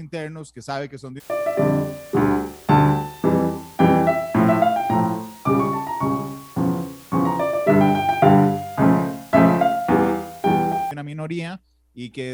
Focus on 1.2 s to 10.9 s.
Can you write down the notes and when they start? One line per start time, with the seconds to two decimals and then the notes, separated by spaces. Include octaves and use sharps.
1.30 D5
1.46 E5
1.57 F2 D3 G3 D5
2.13 D2 D3 G3
2.69 D2 D3 G3 A5
3.24 F2 E3 G3
3.79 F2 E3 G3 G5
4.07 E5
4.34 A2 F3 A3
4.48 E5
4.62 F5
4.76 G5
4.89 A2 F3 A3 A#5
5.45 C#2 C#3 G3 D6
5.59 C#6
5.73 A5
5.87 A#5
6.00 C#2 C#3 G3 C#6
6.56 E2 C#3 F3
7.12 E2 C#3 F3 C#6
7.25 A#5
7.39 D5
7.53 D5
7.66 G2 D3 G3 E5
7.81 G5
7.95 G5
8.09 G5
8.22 G2 D3 G3 F5
8.77 C#2 C#3 F3 A3
9.33 C#2 C#3 F3 A3 E5
9.61 F5
9.89 E2 E3 G3
10.44 E2 E3 G3 G5
10.72 G5